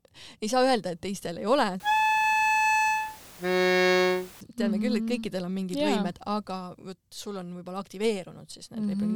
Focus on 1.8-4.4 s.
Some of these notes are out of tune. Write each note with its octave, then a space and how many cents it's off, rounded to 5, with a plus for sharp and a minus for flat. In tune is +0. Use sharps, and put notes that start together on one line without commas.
A5 -25
F#3 -20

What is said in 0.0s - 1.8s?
ei saa öelda, et teistel ei ole,